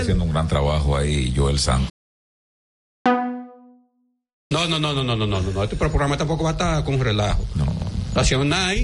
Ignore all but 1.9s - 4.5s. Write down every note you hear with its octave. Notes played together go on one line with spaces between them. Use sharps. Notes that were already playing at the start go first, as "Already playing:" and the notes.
B3